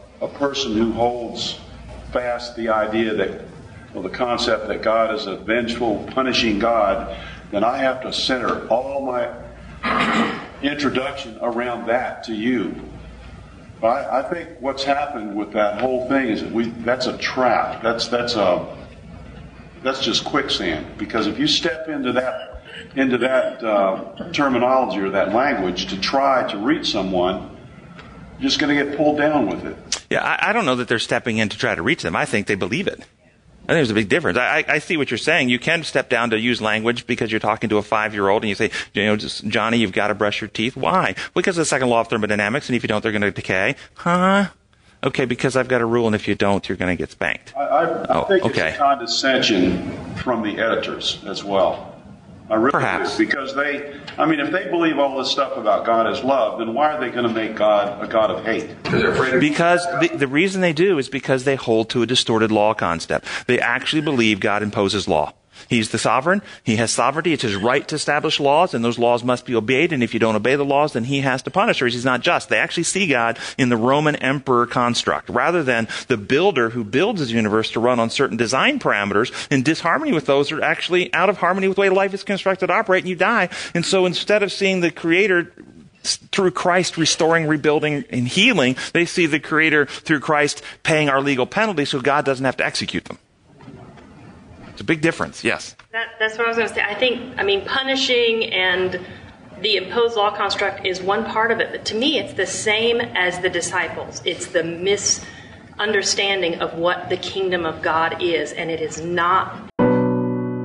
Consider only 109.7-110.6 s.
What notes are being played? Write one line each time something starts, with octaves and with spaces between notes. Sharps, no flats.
B2 F#3 B3 D4 B4